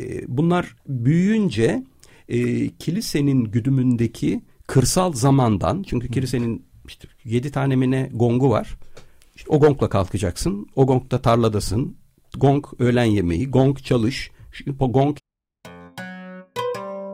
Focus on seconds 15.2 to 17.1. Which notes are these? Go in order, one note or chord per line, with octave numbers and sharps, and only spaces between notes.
F2
F#3
B4 C5
G3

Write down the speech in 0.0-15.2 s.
bunlar büyüyünce e, kilisenin güdümündeki kırsal zamandan çünkü kilisenin işte yedi tane mi ne gongu var. İşte o gongla kalkacaksın. O gongda tarladasın. Gong öğlen yemeği, gong çalış, gong